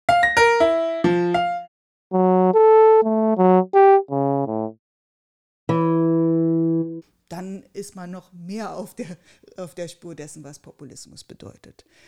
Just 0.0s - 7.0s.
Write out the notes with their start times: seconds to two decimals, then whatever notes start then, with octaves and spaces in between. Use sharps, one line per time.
0.09 F5
0.23 A#6
0.37 A#4
0.60 E4
1.04 F3
1.34 F5
2.13 F#3
2.54 A4
3.03 A3
3.37 F#3
3.74 G4
4.11 C#3
4.47 A2
5.69 E3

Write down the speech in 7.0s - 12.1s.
dann ist man noch mehr auf der, auf der Spur dessen, was Populismus bedeutet.